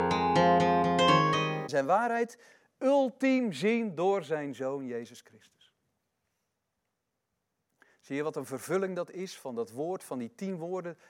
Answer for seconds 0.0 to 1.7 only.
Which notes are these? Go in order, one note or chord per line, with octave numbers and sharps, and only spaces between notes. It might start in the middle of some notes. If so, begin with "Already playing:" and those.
Already playing: F2 C4 G#4 A#4
G#3
F3
F3
F3
C5
D#3 C#5
G3 D#5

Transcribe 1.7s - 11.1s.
zijn waarheid, ultiem zien door zijn zoon Jezus Christus. Zie je wat een vervulling dat is van dat woord, van die tien woorden